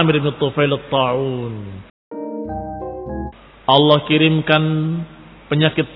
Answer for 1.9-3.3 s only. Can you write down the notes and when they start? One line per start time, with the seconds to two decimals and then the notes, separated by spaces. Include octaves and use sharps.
2.11 A3 D4 D#4 A#4
2.45 C2 G2 D#4 G5
2.81 F#4 C5
3.06 C#2 B2 G#3 E4 G#5